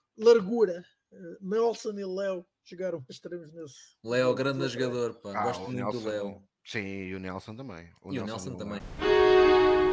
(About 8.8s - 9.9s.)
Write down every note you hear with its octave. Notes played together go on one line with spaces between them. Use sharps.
D#4 F#4 G#4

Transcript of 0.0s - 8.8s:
largura. Uh, Nelson e Léo chegaram extremos nesse. Léo, grande jogador, pá. Ah, Gosto muito Nelson, do Léo. Sim, e o Nelson também. O e Nelson o Nelson também.